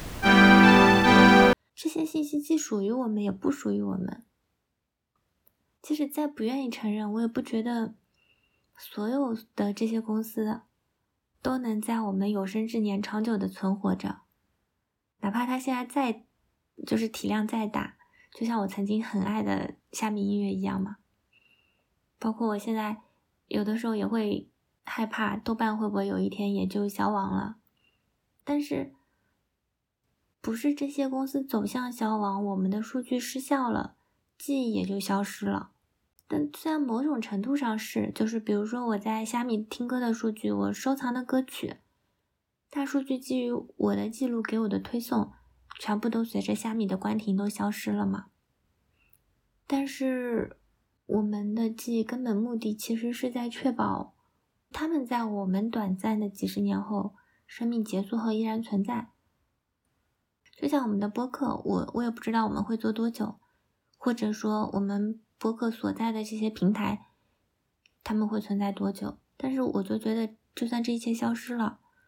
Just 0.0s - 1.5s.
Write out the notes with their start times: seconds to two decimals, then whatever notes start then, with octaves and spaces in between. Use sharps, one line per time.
0.22 A2 G3 B3 G5
0.62 A5
1.04 A2 G3 B3 G5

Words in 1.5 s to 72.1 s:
这些信息既属于我们，也不属于我们。即使再不愿意承认，我也不觉得。所有的这些公司都能在我们有生之年长久的存活着，哪怕它现在再就是体量再大，就像我曾经很爱的虾米音乐一样嘛。包括我现在有的时候也会害怕豆瓣会不会有一天也就消亡了，但是不是这些公司走向消亡，我们的数据失效了，记忆也就消失了。但虽然某种程度上是，就是比如说我在虾米听歌的数据，我收藏的歌曲，大数据基于我的记录给我的推送，全部都随着虾米的关停都消失了嘛？但是我们的记忆根本目的其实是在确保他们在我们短暂的几十年后生命结束后依然存在。就像我们的播客，我我也不知道我们会做多久，或者说我们。播客所在的这些平台，他们会存在多久？但是我就觉得，就算这一切消失了，